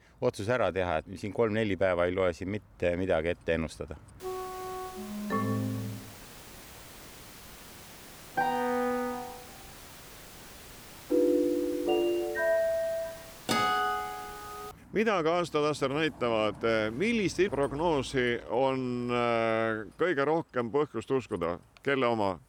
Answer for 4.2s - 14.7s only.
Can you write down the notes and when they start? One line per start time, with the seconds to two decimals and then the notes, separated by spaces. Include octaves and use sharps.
4.22 F#4
4.96 G#3
5.30 A2 G3 C4 A4
8.37 B3 G5 A#5
11.10 D4 D#4 F4 G4 B4
11.86 F4 A4 D5 F#5 F7
12.35 E5 B5 G6 A#6
13.49 G#4 F#5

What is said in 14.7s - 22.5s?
mida ka aastataastel näitavad, millist prognoosi on kõige rohkem põhjust uskuda, kelle oma?